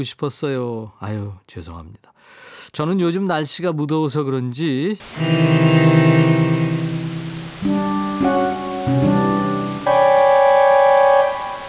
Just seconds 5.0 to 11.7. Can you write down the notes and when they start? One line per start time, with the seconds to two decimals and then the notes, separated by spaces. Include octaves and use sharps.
5.15 C3 D#3 E3
7.62 G3 D4
8.21 C#4 F#4 F#5
8.87 C3 C#4
9.02 E3 G3 D4
9.86 C#5 D5 G5 G#5 B5